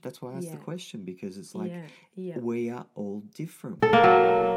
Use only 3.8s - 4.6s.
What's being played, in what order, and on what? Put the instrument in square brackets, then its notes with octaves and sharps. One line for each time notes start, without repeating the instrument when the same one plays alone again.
[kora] A4
A#3
F#3